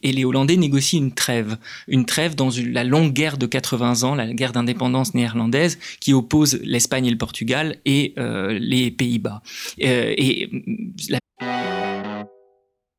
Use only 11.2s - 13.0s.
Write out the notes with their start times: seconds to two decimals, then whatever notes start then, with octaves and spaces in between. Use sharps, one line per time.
11.41 B2 G4 B4 D#5 F#5
11.62 F#2
11.84 G2
12.04 G#2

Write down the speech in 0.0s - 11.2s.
et les Hollandais négocient une trêve, une trêve dans la longue guerre de 80 ans, la guerre d'indépendance néerlandaise qui oppose l'Espagne et le Portugal et euh, les Pays-Bas. Euh, et la